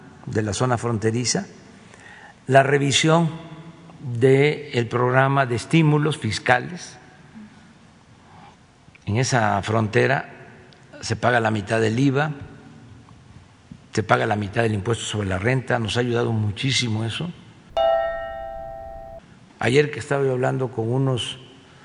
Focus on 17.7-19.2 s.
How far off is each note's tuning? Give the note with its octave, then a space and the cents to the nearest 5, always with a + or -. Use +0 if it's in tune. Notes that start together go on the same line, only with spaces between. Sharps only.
E5 +15 G5 +0